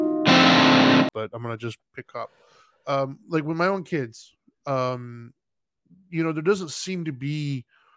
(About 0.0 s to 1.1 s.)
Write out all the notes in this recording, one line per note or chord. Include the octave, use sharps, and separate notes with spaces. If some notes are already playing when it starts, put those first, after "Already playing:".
Already playing: D#4 F4 F#4
D3 F3 A3 C4